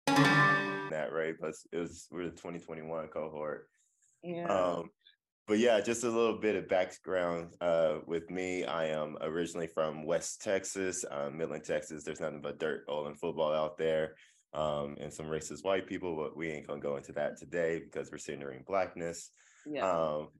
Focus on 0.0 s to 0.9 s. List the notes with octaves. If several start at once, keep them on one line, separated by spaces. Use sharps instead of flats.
C#4
D3
G3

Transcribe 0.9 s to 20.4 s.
that, right? Plus, it was we're the 2021 cohort. Yeah. Um, but yeah, just a little bit of background uh, with me. I am originally from West Texas, uh, Midland, Texas. There's nothing but dirt, oil, and football out there um, and some racist white people, but we ain't gonna go into that today because we're centering blackness. Yeah. Um,